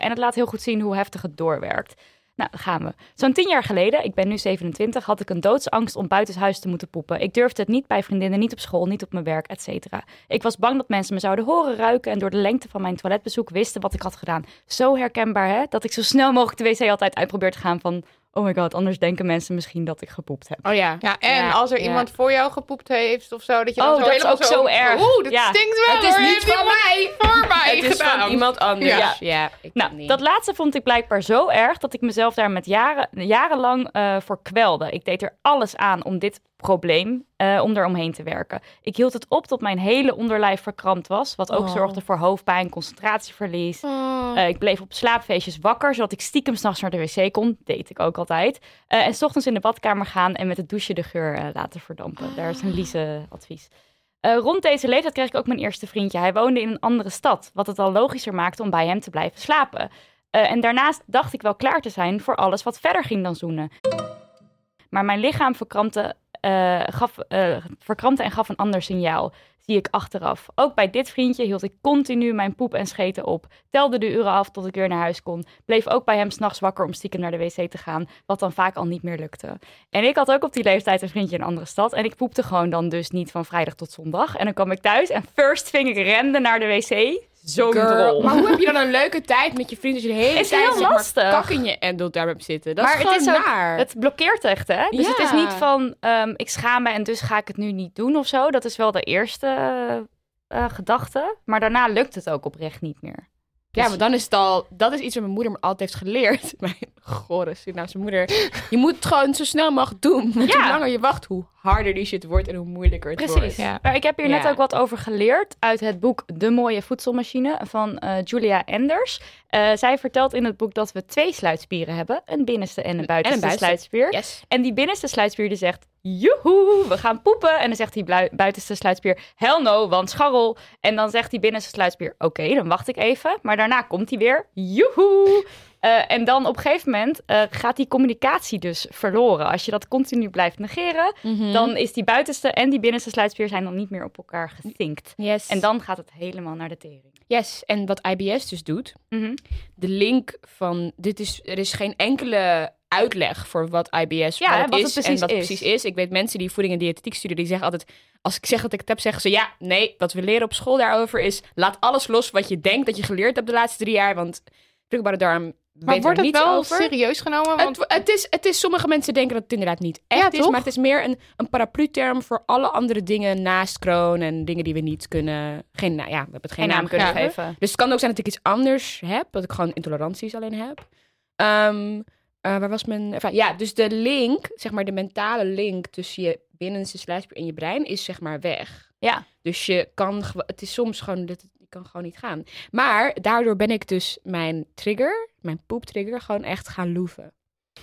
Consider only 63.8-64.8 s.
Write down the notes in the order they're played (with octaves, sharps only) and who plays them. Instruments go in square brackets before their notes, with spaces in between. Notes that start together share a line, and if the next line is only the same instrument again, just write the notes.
[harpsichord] C5
E4
D#5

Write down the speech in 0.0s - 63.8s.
En het laat heel goed zien hoe heftig het doorwerkt. Nou, gaan we. Zo'n tien jaar geleden, ik ben nu 27, had ik een doodsangst om buitenshuis te moeten poepen. Ik durfde het niet bij vriendinnen, niet op school, niet op mijn werk, et cetera. Ik was bang dat mensen me zouden horen, ruiken en door de lengte van mijn toiletbezoek wisten wat ik had gedaan. Zo herkenbaar, hè? Dat ik zo snel mogelijk de wc altijd uitprobeer te gaan van... Oh my god, anders denken mensen misschien dat ik gepoept heb. Oh ja. Ja, en Ja, als er ja. iemand voor jou gepoept heeft of zo, dat je dan Oh, zo dat is ook zo erg. Oeh, dat Ja. stinkt wel. Het is hoor. niet Heeft van mij. Voor mij Het is gedaan. van iemand anders. Ja. Ja, ik Nou, niet. dat laatste vond ik blijkbaar zo erg dat ik mezelf daar met jaren, jarenlang eh, voor kwelde. Ik deed er alles aan om dit probleem eh, om er omheen te werken. Ik hield het op tot mijn hele onderlijf verkrampt was, wat ook Oh. zorgde voor hoofdpijn, concentratieverlies. Eh, ik bleef op slaapfeestjes wakker, zodat ik stiekem s'nachts naar de wc kon. Deed ik ook altijd. Eh, en s ochtends in de badkamer gaan en met het douchen de geur laten verdampen. Daar is een Lise advies. Rond deze leeftijd kreeg ik ook mijn eerste vriendje. Hij woonde in een andere stad, wat het al logischer maakte om bij hem te blijven slapen. En daarnaast dacht ik wel klaar te zijn voor alles wat verder ging dan zoenen.